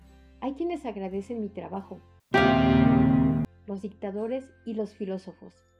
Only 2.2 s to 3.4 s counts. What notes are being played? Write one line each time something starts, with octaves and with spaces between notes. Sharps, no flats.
D#2 A#2 C#3 G#3 C4 G4 E5 F5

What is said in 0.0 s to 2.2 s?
hay quienes agradecen mi trabajo,